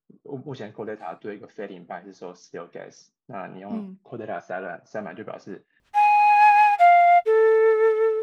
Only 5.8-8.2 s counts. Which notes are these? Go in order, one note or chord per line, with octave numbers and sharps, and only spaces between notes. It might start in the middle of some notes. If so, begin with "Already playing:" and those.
G#5
F5
A4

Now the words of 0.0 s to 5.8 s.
目前 core data 对一个 failing byte 是说 still gas，那你用 core data 塞了塞满，就表示